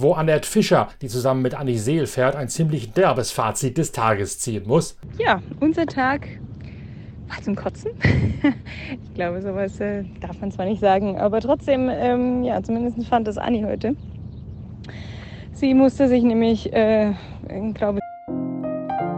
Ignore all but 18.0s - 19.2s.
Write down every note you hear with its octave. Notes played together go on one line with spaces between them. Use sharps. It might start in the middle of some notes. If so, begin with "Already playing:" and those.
Already playing: F5
C3 F3 C4 D#4
D#5
G5
D3 F3 F5